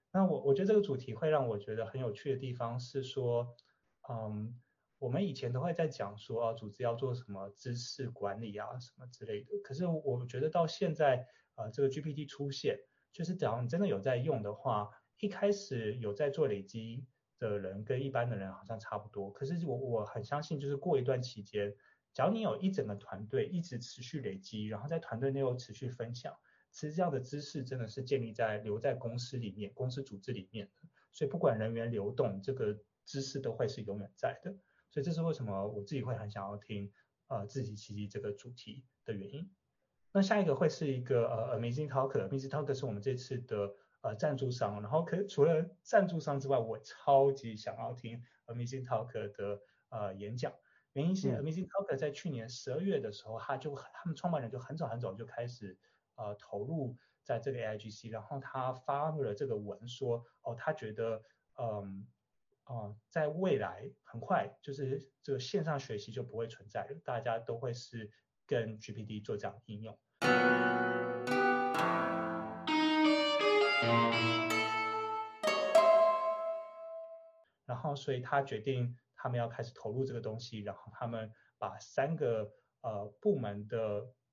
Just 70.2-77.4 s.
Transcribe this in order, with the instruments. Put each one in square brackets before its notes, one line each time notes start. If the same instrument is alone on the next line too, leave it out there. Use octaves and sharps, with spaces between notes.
[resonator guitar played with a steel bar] A#2 F#3 B3
B3 G4
F2 A2
[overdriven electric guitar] D#4
D5
G#4
F5
A#2
E4
[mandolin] A4
[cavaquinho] C#5 D#5
E5 C6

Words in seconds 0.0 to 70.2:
那我我觉得这个主题会让我觉得很有趣的地方是说，嗯，我们以前都会在讲说啊，组织要做什么知识管理啊什么之类的，可是我觉得到现在。啊、这个 GPT 出现，就是假如你真的有在用的话，一开始有在做累积的人跟一般的人好像差不多。可是我我很相信，就是过一段期间，只要你有一整个团队一直持续累积，然后在团队内又持续分享，其实这样的知识真的是建立在留在公司里面、公司组织里面的。所以不管人员流动，这个知识都会是永远在的。所以这是为什么我自己会很想要听呃自己奇迹这个主题的原因。那下一个会是一个呃 Amazing Talker，Amazing Talker 是我们这次的 呃赞助商，然后可除了赞助商之外，我超级想要听 Amazing Talker 的呃演讲，原因是 Amazing Talker 在去年十二月的时候，他就他们创办人就很早很早就开始 呃投入在这个 AIGC，然后他发布了这个文说，哦他觉得 嗯哦、呃、在未来很快就是这个线上学习就不会存在了，大家都会是。跟 GPT 做这样应用，